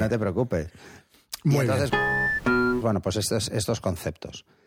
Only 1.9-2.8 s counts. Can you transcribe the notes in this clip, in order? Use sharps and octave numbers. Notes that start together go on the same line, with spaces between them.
C2 G#4 A6
B2 F6